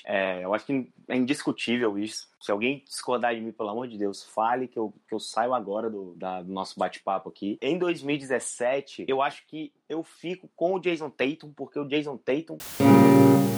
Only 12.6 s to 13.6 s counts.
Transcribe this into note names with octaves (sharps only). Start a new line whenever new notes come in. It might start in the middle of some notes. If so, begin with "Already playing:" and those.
A#2 C#3 G3 A#3